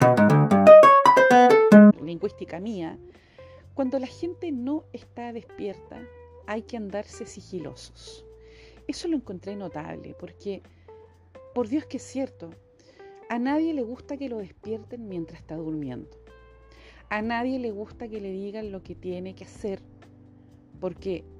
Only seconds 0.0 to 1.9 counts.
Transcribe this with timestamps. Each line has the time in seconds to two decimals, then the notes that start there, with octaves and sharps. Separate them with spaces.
0.02 B2
0.17 G#2
0.30 D2
0.51 G2
0.67 D#5
0.83 C#5
1.06 B5
1.17 C5
1.31 B3
1.50 A4
1.72 G#3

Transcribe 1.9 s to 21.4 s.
lingüística mía, cuando la gente no está despierta, hay que andarse sigilosos. Eso lo encontré notable, porque, por Dios que es cierto, a nadie le gusta que lo despierten mientras está durmiendo. A nadie le gusta que le digan lo que tiene que hacer, porque